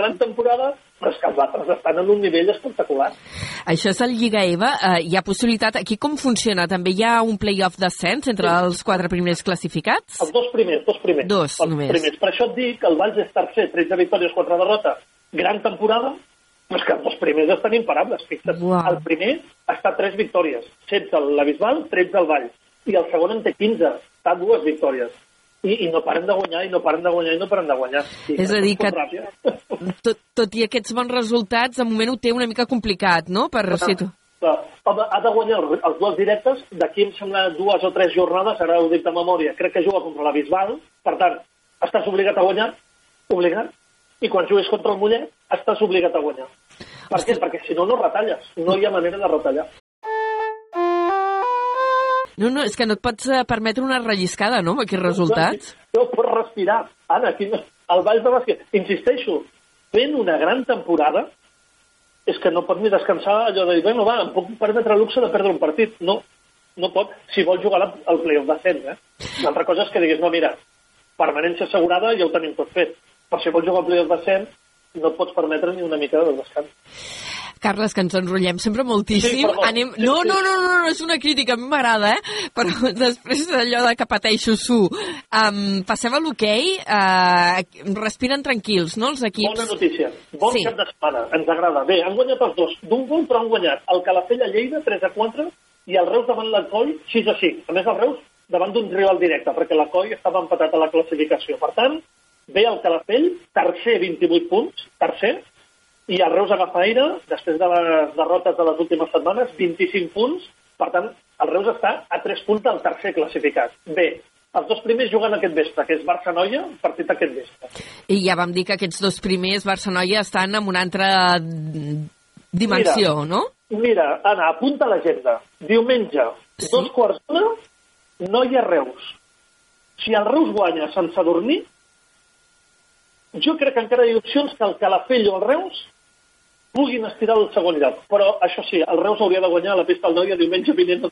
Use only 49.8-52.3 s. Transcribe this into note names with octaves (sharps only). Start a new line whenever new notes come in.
A4
F4
G4
B4
C5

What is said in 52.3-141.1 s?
No, no, és que no et pots eh, permetre una relliscada, no?, amb aquests resultats. No pots respirar. Anna, aquí no... el Valls de Bàsquet, insisteixo, fent una gran temporada, és que no pot ni descansar allò de dir, bueno, va, em puc permetre el luxe de perdre un partit. No, no pot, si vol jugar al playoff d'ascens, eh? L'altra cosa és que diguis, no, mira, permanència assegurada ja ho tenim tot fet. Però si vols jugar al playoff d'ascens, no et pots permetre ni una mica de descans. Carles, que ens enrotllem sempre moltíssim. Sí. Anem... No, no, no, no, no, és una crítica, a mi m'agrada, eh? Però després d'allò de que pateixo su. Um, passem a l'hoquei. Uh, respiren tranquils, no, els equips? Bona notícia. Bon Sí. sí. cap de setmana. Ens agrada. Bé, han guanyat els dos. D'un gol, però han guanyat el Calafell a Lleida, 3 a 4, i el Reus davant l'Alcoi, 6 a 5. A més, el Reus davant d'un rival directe, perquè l'Alcoi estava empatat a la classificació. Per tant, ve el Calafell, tercer, 28 punts, tercer, i el Reus agafa aire, després de les derrotes de les últimes setmanes, 25 punts. Per tant, el Reus està a 3 punts del tercer classificat. Bé, els dos primers juguen aquest vespre, que és Barça-Noia, partit aquest vespre. I ja vam dir que aquests dos primers, Barça-Noia, estan en una altra dimensió, Mira. no? Mira, Anna, apunta a l'agenda. Diumenge, Sí. dos quarts d'una, no hi ha Reus. Si el Reus guanya sense dormir, jo crec que encara hi ha opcions que el Calafell o el Reus puguin estirar el segon lloc. Però, això sí, el Reus hauria de guanyar la pista del Noia diumenge vinent a